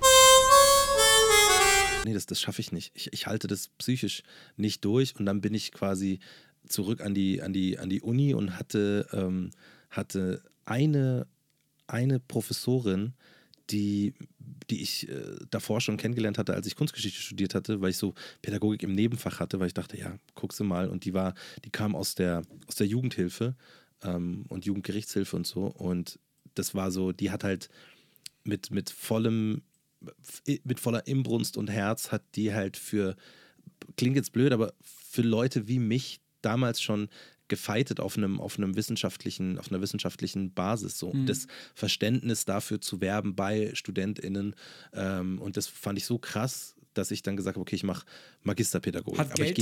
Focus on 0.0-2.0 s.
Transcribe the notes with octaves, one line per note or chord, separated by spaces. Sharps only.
C5
C#5
A4
G#4
F#4
G4